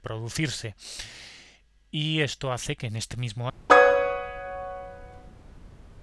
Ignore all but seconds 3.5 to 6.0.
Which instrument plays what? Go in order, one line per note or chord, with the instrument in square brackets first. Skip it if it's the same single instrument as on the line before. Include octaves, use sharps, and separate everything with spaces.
[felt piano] B4 C#5 F#5 C#6 D#6 G#6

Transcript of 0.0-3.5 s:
producirse. Y esto hace que en este mismo